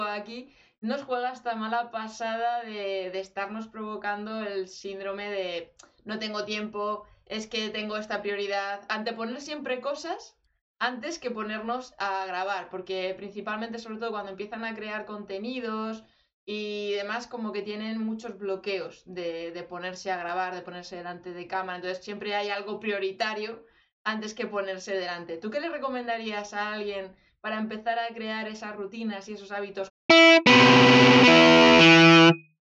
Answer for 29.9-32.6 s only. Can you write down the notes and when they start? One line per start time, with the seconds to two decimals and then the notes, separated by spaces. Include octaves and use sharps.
30.10 E4
30.47 C3 B3
31.23 B3 E4
31.79 E3